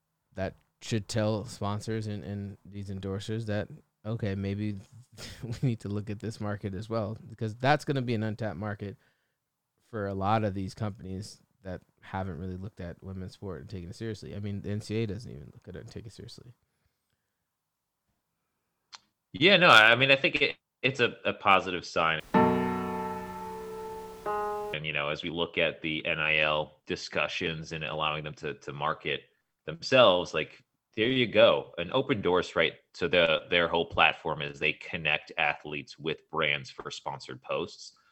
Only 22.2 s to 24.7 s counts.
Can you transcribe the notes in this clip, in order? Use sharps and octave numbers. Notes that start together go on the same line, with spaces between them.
F#2 B2 A4
G#3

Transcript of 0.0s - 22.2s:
that should tell sponsors and, and these endorsers that okay maybe we need to look at this market as well because that's going to be an untapped market for a lot of these companies that haven't really looked at women's sport and taken it seriously. I mean, the NCAA doesn't even look at it and take it seriously. Yeah, no, I mean, I think it, it's a, a positive sign.